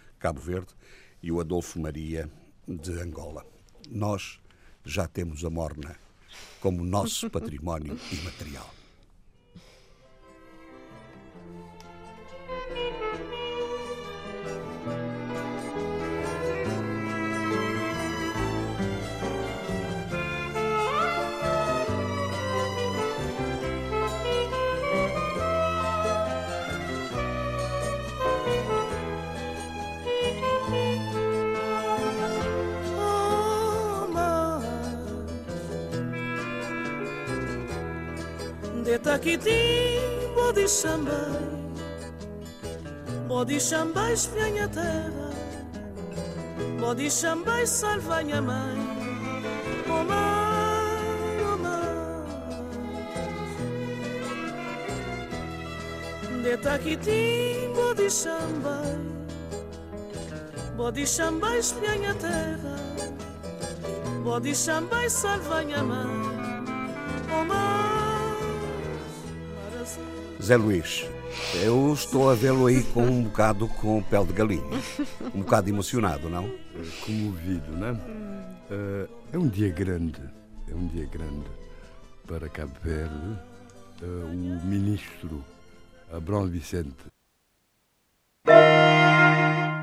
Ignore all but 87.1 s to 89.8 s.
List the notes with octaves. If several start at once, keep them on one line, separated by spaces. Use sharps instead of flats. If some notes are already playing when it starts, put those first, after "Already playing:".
D#3 F4 A#4 D#5 E5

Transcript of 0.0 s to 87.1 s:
Cabo Verde e o Adolfo Maria, de Angola. Nós já temos a morna como nosso património imaterial. Taquitim, bodi chambai Bodi chambai espinha terra Bodi chambai salva minha mãe Oh mãe, oh mãe De Taquitim, bodi chambai Bodi chambai espinha terra Bodi chambai salva minha mãe Zé Luís, eu estou a vê-lo aí com um bocado com pele de galinha. Um bocado emocionado, não? Comovido, não é? é um dia grande, é um dia grande para Cabo Verde. o ministro Abrão Vicente